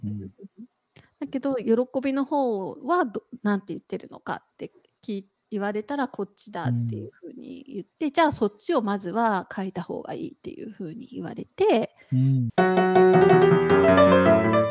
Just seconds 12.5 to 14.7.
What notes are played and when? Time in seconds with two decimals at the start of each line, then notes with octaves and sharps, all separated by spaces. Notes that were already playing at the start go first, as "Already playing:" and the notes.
12.58 F#3 F#4
12.77 F#3 F#4
12.95 F#3 F#4
13.13 E2 F#4
13.21 G4
13.29 E2 F#4
13.42 G4
13.51 E2
13.70 F#2 G4
13.84 F#2 E5
13.97 D5
14.06 F#3
14.12 C5
14.26 A2 E5
14.44 A2
14.53 D5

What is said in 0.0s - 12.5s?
だけど喜びの方はどなんて言ってるのかって聞い言われたらこっちだっていうふうに言って、じゃあそっちをまずは書いた方がいいっていうふうに言われて、うん。